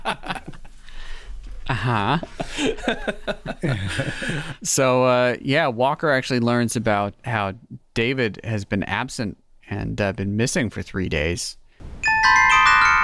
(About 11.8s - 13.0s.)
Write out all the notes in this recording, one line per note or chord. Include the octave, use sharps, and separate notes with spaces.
A5 A6 D#7
B5 C6 G6 A6 B6
C7
C6 D#6 D7 E7 G7
D6 F#6 A#6 E7
F6 C#7